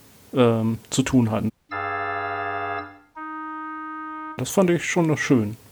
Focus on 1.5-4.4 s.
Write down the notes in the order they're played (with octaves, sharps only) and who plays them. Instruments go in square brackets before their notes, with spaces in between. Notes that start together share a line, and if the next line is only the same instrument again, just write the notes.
[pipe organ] G2 G#4 F5 E6 A6
D#4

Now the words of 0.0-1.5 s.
ähm, zu tun hatten.